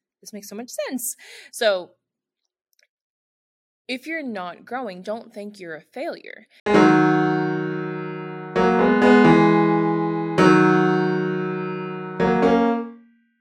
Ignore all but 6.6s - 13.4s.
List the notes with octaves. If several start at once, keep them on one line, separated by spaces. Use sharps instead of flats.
G#3
D#3 F#3
F#3 A#3
G#3 B3
G#3 B3
E3 G#3
D#3 F#3
F#3 A#3
A#3 C#4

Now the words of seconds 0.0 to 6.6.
this makes so much sense. So if you're not growing, don't think you're a failure.